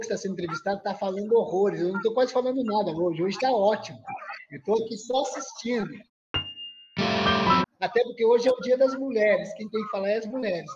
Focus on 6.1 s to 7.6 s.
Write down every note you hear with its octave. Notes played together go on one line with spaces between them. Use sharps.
F7
G3 A3 F4
D6 G6 G7
F3 F#3 C4 B5 E6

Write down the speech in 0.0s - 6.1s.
que está sendo entrevistada está falando horrores. Eu não estou quase falando nada hoje. Hoje está ótimo. Eu estou aqui só assistindo.